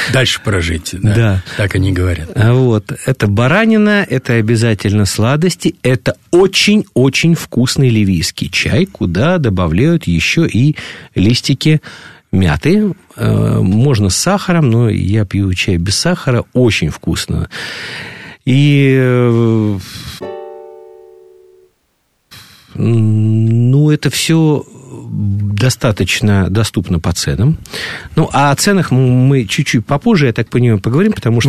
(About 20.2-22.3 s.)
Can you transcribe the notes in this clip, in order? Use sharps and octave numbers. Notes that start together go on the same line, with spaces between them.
F#4 G4 A4 D5 E5 G5